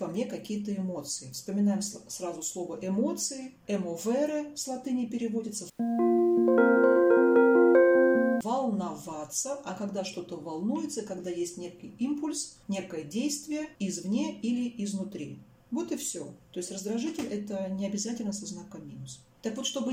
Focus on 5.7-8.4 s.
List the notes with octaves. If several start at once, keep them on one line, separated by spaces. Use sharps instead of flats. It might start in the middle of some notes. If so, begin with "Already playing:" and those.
A#3
F4
F4
A#3
C5
C4 A#4
F4
C5
F4
A#4
C4
C4 A#4
F4
F4 C5
C4
A#3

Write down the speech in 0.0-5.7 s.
во мне какие-то эмоции. Вспоминаем сразу слово эмоции. Эмовере с латыни переводится